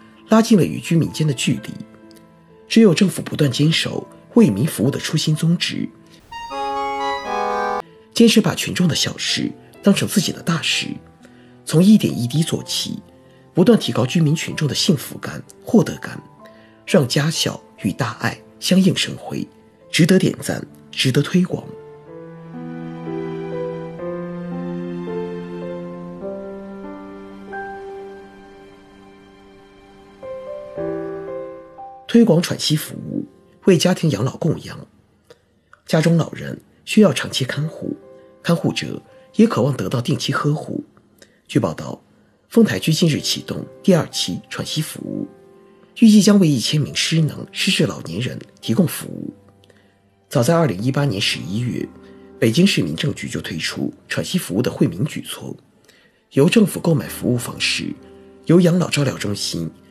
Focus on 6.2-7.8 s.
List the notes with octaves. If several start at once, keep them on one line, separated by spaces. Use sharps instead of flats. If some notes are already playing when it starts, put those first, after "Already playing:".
A#5
C#4 G#4 D#6
C#6
B5
G#3 B3 G4 G#5
G5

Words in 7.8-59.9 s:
坚持把群众的小事当成自己的大事，从一点一滴做起，不断提高居民群众的幸福感、获得感，让家小与大爱相映生辉，值得点赞，值得推广。推广喘息服务。为家庭养老供养，家中老人需要长期看护，看护者也渴望得到定期呵护。据报道，丰台区近日启动第二期喘息服务，预计将为一千名失能失智老年人提供服务。早在二零一八年十一月，北京市民政局就推出喘息服务的惠民举措，由政府购买服务方式，由养老照料中心、